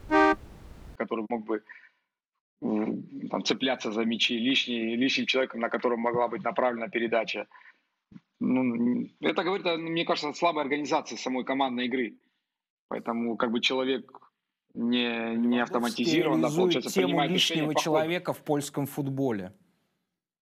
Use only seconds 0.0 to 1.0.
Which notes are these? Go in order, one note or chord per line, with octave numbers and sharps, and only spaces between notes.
D#4 G4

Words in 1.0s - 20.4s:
который мог бы там, цепляться за мячи, лишний, лишним человеком, на котором могла быть направлена передача. Ну, это говорит, мне кажется, о слабой организации самой командной игры. Поэтому как бы человек не, не автоматизирован, да, получается, тему лишнего человека в польском футболе.